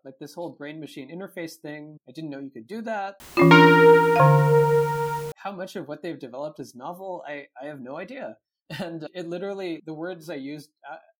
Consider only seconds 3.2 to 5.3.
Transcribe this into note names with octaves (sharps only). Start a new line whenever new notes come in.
E3 C#4 F4
D4 A#4
D3 F5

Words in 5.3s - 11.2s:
How much of what they've developed is novel? I, I have no idea. And it literally, the words I used uh,